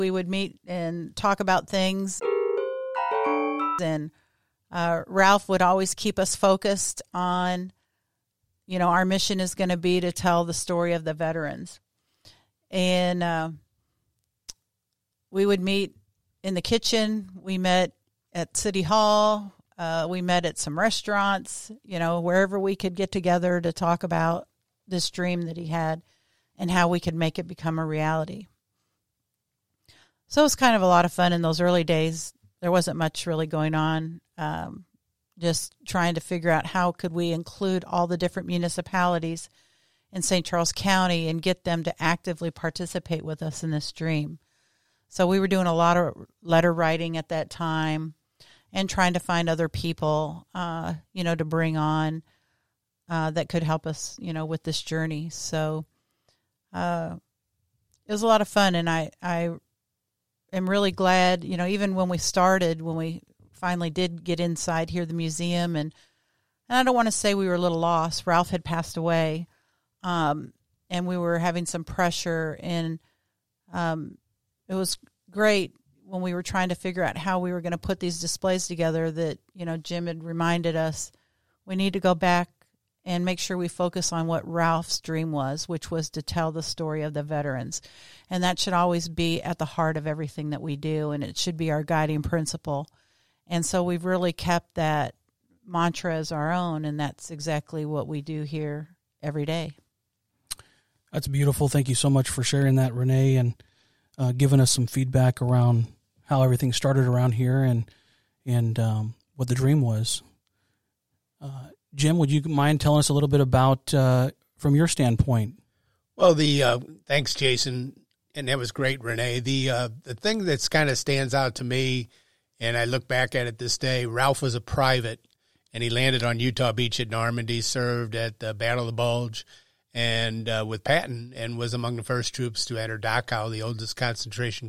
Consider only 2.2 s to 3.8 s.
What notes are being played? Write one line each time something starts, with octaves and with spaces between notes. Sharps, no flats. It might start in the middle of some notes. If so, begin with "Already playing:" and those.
G4 G#4 A#4 B4
C5
F5 G5 A#5 B5 F#6
A4 C#5 G5
D4 C#6 D7
B5 E6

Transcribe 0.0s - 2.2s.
We would meet and talk about things